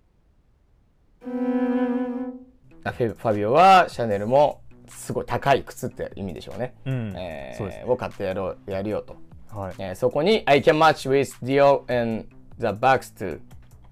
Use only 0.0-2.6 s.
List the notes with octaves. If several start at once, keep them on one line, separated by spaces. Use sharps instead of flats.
B3 C4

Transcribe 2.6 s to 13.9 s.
あフェファビオはシャネルもすごい高い靴って意味でしょうね。うんえーそうですねを買ってやろう、やるよと。はい、えーそこに I can match with Dior and the bags too、